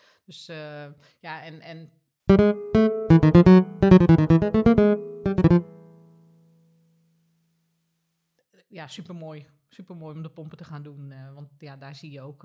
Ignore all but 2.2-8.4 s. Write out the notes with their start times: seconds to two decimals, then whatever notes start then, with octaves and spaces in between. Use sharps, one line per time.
2.30 G3
2.39 G#3
2.75 A3
3.10 E3
3.23 D#3
3.35 F3
3.46 F#3
3.83 G3
3.91 F#3
4.00 F3
4.09 E3
4.18 D#3
4.30 E3
4.42 G#3
4.54 A3
4.66 A#3
4.78 G#3
5.26 G3
5.38 F#3
5.44 E3
5.50 F3